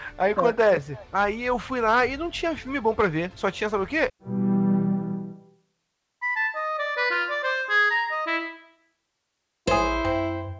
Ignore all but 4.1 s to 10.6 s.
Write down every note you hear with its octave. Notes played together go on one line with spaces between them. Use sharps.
B2 E3 G3
B5
A5
D#5
D5
B4
F4
D5
C5
G#4
A#5
D#5
E4
A1 E4 G#4 C5 C#5
F#2 C4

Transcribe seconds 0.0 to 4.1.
Aí acontece. Aí eu fui lá e não tinha filme bom pra ver. Só tinha, sabe o quê?